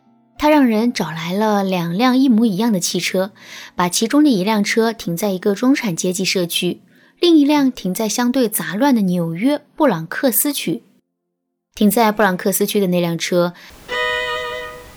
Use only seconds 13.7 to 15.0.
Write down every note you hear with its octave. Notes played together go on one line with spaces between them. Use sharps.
B4 D#5